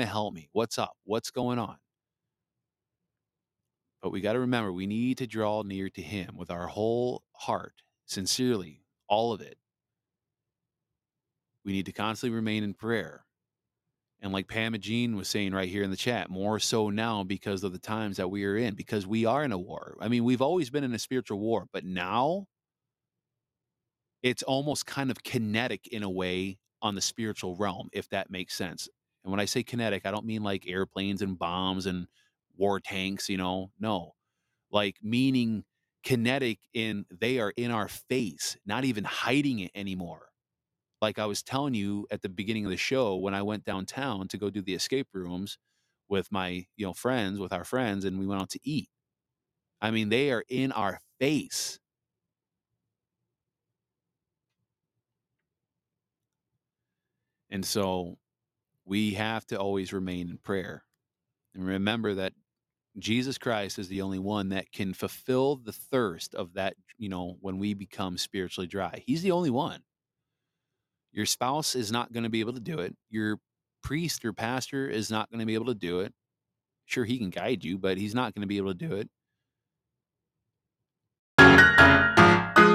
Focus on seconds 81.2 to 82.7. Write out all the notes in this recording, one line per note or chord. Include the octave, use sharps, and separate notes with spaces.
F1 D#2 C#3 F#3 F6 G#6
F#6 A#6
F1 F2 C#3 F6 G#6
G#1 G#2 F3
F3 G#3 D#6 F#6